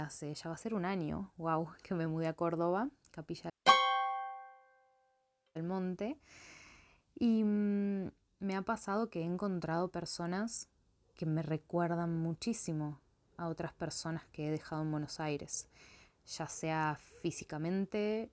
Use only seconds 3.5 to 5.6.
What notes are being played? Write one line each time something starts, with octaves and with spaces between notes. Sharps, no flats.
C5 G5 C#6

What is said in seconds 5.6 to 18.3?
del Monte. Y mm, me ha pasado que he encontrado personas que me recuerdan muchísimo a otras personas que he dejado en Buenos Aires, ya sea físicamente,